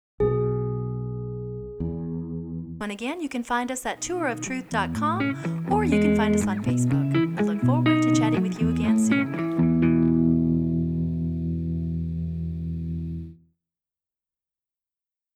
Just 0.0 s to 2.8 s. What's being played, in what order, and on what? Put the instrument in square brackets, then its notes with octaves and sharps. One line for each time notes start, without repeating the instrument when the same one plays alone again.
[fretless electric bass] B1 B2 [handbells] G#4
[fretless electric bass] E2